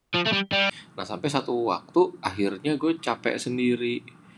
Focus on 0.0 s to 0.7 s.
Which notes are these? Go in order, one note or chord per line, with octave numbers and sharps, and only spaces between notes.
F3
A3
G3
G3